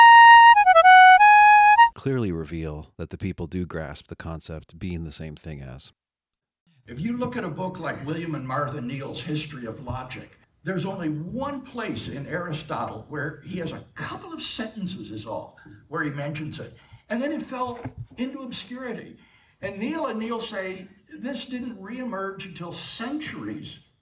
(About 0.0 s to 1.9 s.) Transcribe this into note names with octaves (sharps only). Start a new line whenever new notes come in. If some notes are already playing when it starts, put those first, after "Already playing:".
Already playing: A#5
G#5
F#5
E5
F#5
G#5
A#5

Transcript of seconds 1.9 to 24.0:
clearly reveal that the people do grasp the concept being the same thing as. If you look at a book like William and Martha Kneale's History of Logic, there's only one place in Aristotle where he has a couple of sentences, is all, where he mentions it. And then it fell into obscurity. And Kneale and Kneale say this didn't reemerge until centuries